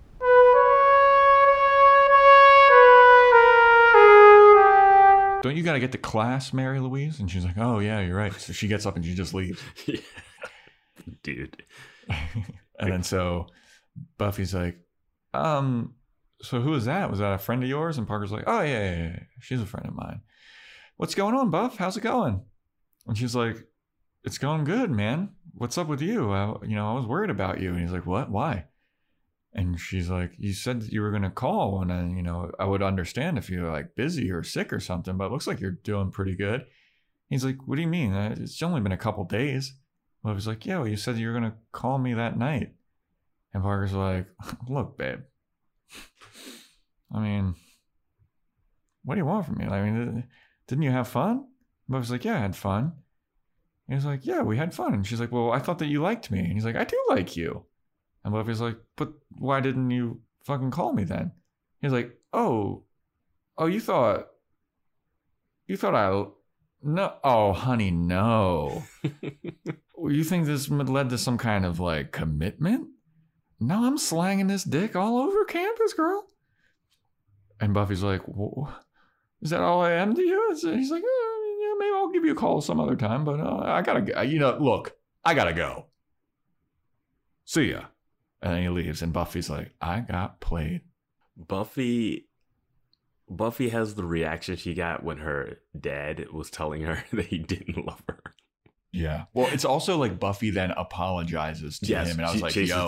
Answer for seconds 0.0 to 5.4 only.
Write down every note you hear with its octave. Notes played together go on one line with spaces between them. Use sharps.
B4
C#5
C#5
C#5
B4
A#4
G#4
G4